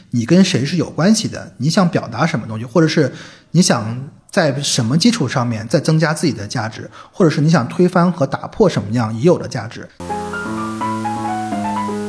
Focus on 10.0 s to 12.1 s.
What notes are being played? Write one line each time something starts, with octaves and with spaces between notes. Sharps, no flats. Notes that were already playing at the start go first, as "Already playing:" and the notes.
Already playing: F2
G#3 G#5
F6
A2
D6
A2 B5
G#5
A2
G#5
F#5
G#2 F5
A5
B5
G#3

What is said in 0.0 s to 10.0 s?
你跟谁是有关系的？你想表达什么东西？或者是你想在什么基础上面再增加自己的价值？或者是你想推翻和打破什么样已有的价值？